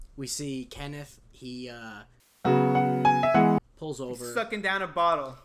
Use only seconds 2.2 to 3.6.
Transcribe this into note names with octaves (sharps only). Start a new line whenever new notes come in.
C#3 F#3 B3 F#4
F#5
G#5
E5
E3 G#3 B3 F#5